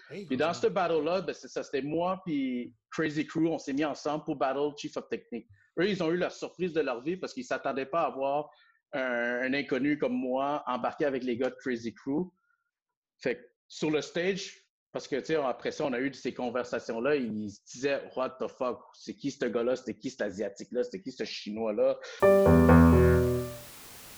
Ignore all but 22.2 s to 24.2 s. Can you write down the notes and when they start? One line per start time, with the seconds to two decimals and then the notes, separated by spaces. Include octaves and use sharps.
22.22 G3 D5
22.46 E2
22.69 E2
22.92 B2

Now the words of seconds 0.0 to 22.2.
Hey, Puis dans ce battle-là, ben, c'est ça, c'était moi puis Crazy Crew, on s'est mis ensemble pour battle Chief of Technique. Eux, ils ont eu la surprise de leur vie parce qu'ils s'attendaient pas à voir un, un inconnu comme moi embarquer avec les gars de Crazy Crew. Fait que sur le stage, parce que, tu sais, après ça, on a eu ces conversations-là, ils se disaient, what the fuck, c'est qui ce gars-là, c'était qui cet Asiatique-là, c'était qui ce Chinois-là,